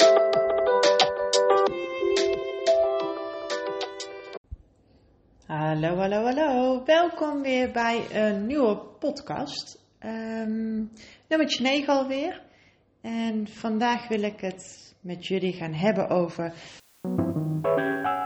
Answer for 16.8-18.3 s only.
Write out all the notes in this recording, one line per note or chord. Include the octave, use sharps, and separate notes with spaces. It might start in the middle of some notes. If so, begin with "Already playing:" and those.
F#3 B3
G2 F3 C4 E4
D#3
G#4 B4 C#5 E5
C#4 G4 G6 G#6
F#5 G#5 E6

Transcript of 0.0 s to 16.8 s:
Hallo, hallo, hallo. Welkom weer bij een nieuwe podcast. Um, nummertje 9 alweer. En vandaag wil ik het met jullie gaan hebben over